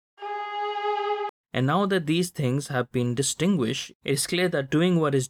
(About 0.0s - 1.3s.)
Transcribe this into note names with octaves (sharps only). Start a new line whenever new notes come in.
G#4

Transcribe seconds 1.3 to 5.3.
And now that these things have been distinguished, it is clear that doing what is